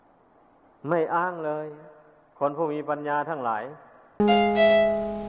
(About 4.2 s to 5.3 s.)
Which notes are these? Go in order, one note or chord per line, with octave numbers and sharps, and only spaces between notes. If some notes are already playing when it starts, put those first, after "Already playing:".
Already playing: G#3
F5
E5